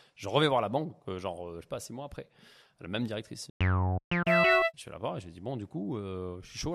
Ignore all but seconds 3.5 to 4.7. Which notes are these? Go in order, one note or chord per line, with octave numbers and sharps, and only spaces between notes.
F#2
F3
F3 E5
F#4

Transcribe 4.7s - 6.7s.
Je suis là voir et je lui dis bon du coup euh, je suis chaud